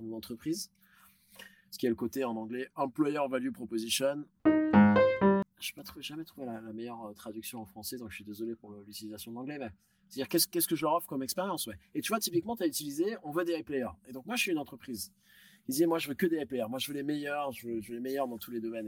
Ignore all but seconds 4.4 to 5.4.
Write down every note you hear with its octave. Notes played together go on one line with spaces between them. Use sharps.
D#4
G#2
C5
G3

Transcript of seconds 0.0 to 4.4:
mon entreprise? Ce qui est le côté en anglais Employer Value Proposition.